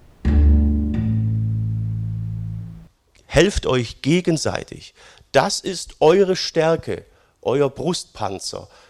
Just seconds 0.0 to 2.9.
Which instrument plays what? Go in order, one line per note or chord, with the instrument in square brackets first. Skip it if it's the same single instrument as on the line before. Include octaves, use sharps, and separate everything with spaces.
[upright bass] G1 D2
A1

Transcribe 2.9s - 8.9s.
helft euch gegenseitig. Das ist eure Stärke, euer Brustpanzer